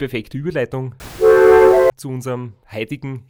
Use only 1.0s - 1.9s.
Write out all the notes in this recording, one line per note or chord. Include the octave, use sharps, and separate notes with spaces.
F#4 A4 C5
C5 E5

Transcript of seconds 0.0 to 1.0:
perfekte Überleitung